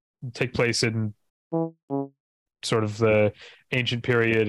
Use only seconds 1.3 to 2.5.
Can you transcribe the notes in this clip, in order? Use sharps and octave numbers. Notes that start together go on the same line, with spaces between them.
E3
C#3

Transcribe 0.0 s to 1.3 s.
take place in